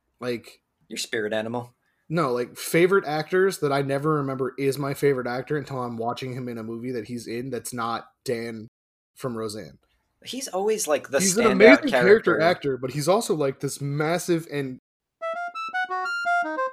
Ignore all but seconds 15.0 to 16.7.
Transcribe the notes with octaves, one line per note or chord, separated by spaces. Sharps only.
E5
F5
E6
F#5
F#4
F6
F5
D#4
C5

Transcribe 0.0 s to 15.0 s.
like your spirit animal. No, like favorite actors that I never remember is my favorite actor until I'm watching him in a movie that he's in that's not Dan from Roseanne. He's always like the he's an amazing character. character actor, but he's also like this massive and